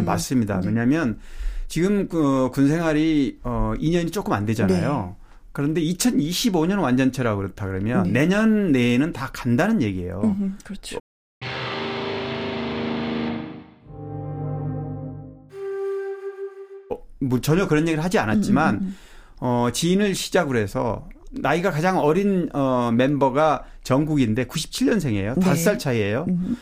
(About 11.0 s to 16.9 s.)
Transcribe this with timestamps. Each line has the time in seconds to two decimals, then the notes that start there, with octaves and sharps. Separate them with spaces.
11.42 D#2 C3
13.83 G#1 D3 D#3 C4
15.50 G4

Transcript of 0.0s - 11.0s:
맞습니다. 네. 왜냐하면 지금 그군 생활이 어 2년이 조금 안 되잖아요. 네. 그런데 2025년 완전체라고 그렇다 그러면 네. 내년 내에는 다 간다는 얘기예요. 음흠, 그렇죠.